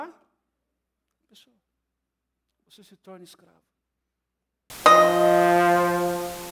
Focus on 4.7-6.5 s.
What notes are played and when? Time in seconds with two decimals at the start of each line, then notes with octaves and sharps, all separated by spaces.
4.86 F3 D#5